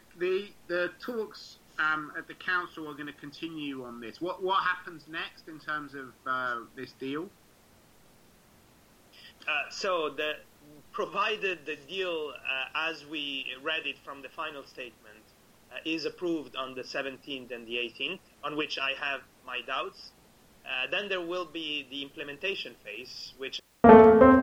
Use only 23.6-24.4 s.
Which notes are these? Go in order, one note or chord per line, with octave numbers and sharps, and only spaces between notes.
A#3
A3
C4